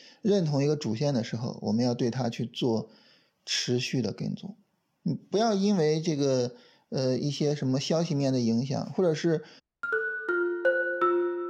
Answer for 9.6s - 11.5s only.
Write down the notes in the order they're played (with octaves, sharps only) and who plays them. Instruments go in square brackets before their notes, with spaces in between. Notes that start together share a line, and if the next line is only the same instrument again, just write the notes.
[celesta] F6
A4 F#6
F4 F6
C5 F#6
F4 E6